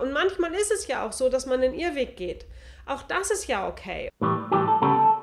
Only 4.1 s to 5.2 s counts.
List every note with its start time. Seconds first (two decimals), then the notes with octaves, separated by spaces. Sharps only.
4.22 A2 E3 G3
4.52 A2 E3 G3 G4
4.68 A4
4.82 D2 C#3 G3 B3 A4